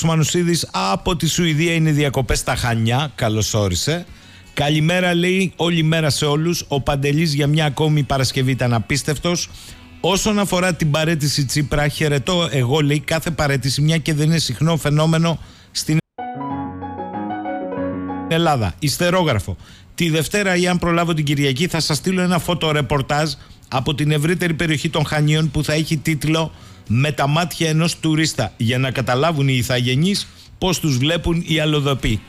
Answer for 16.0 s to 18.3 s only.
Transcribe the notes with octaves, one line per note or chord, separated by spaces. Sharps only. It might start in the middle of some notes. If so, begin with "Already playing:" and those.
B3 F#5
C#3
B5
F#2 G#5
F#2
B3 G#5
F#3 G#5
G#2 G#5
G#2 F#5
C#4 F#5
F#3
B4
F#2 C#5
F#2
B3 G#5